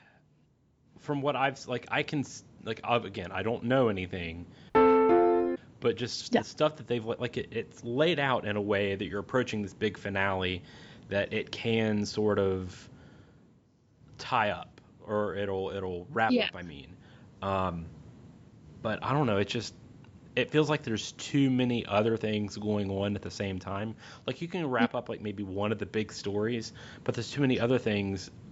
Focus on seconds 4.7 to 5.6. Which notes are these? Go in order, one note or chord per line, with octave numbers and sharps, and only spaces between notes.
C4 A4
F4